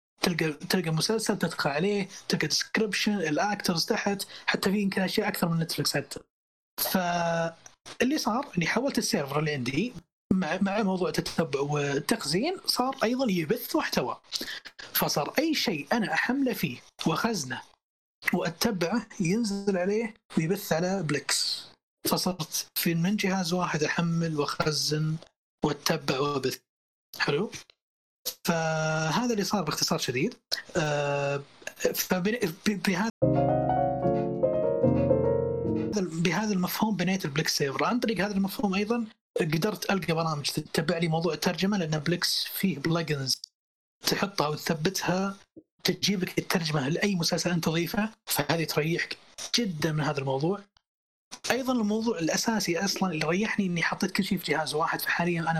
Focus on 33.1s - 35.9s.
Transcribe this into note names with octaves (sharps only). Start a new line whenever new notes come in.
C2 C3 D#3 C5 D#5
C#5 F5
D#5 F#5
F5
F#5
C#5 F5
C#3 F3 A3 C#5 F5
C5 D#5
D#5
A#4 C#5
F2 C3 D#3 A#3 C5
C#5
A4 C5
A#4 C#5
A2 F3 A3 D#4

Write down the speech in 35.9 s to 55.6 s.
بهذا المفهوم بنيت ال Plex server عن طريق هذا المفهوم أيضا قدرت ألقى برامج تتبع لي موضوع الترجمة لأن Plex فيه plugins تحطها وتثبتها تجيب لك الترجمة لأي مسلسل أنت تضيفه فهذه تريحك جدا من هذا الموضوع. أيضا الموضوع الأساسي أصلا اللي ريحني إني حطيت كل شيء في جهاز واحد فحاليا أنا